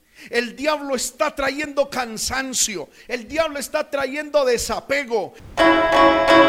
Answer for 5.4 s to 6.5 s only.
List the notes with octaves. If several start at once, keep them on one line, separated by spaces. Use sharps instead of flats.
C#3 F#3 E4
C#3 F#3 E4
C#3 F#3 E4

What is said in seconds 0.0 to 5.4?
El diablo está trayendo cansancio. El diablo está trayendo desapego.